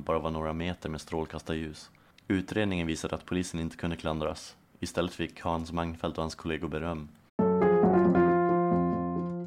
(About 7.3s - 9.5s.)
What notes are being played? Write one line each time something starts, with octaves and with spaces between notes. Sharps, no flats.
F#2 A4
F3 G#4
F#2 F#4
F4
F2
F4
F3
F3
F2
F2
F3